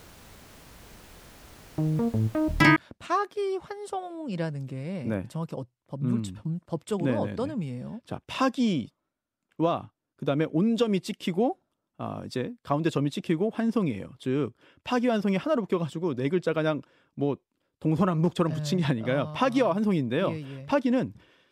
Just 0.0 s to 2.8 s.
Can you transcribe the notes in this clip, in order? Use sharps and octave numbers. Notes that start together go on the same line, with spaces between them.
D#3
A#3
A2
D#4
D#1
D3 D#4 E4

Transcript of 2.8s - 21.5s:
파기 환송이라는 게 네. 정확히 어, 법률, 음. 법- 법적으로 네네네. 어떤 의미예요? 자 파기와 그다음에 온점이 찍히고 아 이제 가운데 점이 찍히고 환송이에요. 즉 파기 환송이 하나로 묶여 가지고 네 글자가 그냥 뭐 동서남북처럼 붙인 게 네. 아닌가요? 아. 파기와 환송인데요. 예, 예. 파기는